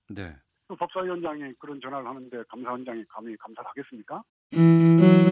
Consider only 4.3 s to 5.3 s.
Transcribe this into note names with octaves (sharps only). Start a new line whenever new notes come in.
E3
F#3